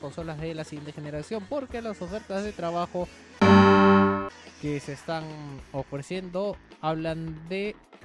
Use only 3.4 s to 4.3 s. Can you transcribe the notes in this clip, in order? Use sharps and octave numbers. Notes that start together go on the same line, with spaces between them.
G2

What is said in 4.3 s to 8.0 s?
que se están ofreciendo hablan de,